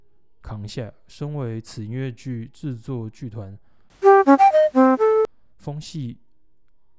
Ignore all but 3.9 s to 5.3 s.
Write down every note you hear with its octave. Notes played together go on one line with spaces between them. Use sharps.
G4
C#4
G5
D#5
C4
A4